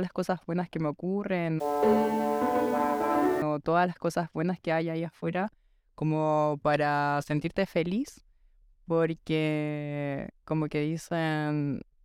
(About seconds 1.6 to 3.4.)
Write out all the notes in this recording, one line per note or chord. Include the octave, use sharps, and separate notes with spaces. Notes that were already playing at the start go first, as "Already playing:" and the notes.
Already playing: D3
A3
D3
B3
B3
D3
D3 E4
D4
F#4